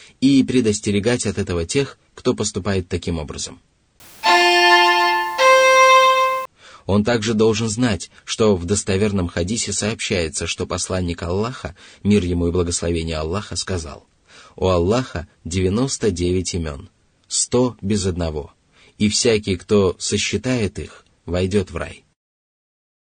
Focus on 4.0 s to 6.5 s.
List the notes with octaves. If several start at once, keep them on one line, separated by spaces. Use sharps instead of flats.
F4 A5
C5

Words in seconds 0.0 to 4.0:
и предостерегать от этого тех, кто поступает таким образом.